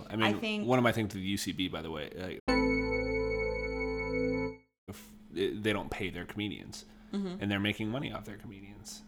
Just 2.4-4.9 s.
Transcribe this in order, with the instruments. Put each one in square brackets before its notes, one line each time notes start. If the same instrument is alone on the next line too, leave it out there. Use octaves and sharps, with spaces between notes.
[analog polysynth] A1 C4 A4 B4 C#7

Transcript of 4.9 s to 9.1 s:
if they don't pay their comedians, and they're making money off their comedians.